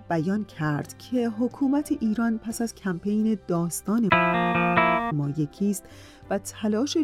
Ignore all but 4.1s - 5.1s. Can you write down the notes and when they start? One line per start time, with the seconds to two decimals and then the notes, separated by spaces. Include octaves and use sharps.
4.12 F3 E4
4.34 A#3
4.55 F3
4.77 A#3 E4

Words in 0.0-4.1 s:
بیان کرد که حکومت ایران پس از کمپین داستان